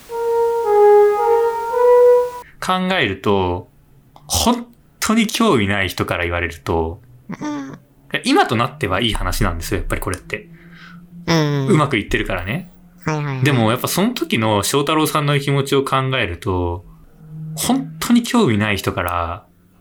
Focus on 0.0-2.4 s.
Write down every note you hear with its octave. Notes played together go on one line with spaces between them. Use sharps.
A#4
G#4
A#4
B4